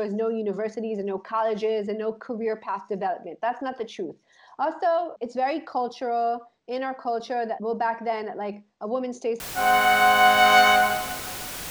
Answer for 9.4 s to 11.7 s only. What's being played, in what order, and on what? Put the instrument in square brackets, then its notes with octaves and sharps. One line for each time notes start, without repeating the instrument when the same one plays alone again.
[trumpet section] G#3 C4 F#5